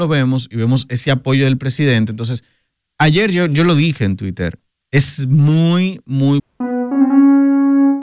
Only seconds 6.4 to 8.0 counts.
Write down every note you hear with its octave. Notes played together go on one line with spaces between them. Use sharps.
B3
C#4
C4
C#4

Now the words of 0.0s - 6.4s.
lo vemos y vemos ese apoyo del presidente. Entonces, ayer yo, yo lo dije en Twitter, es muy, muy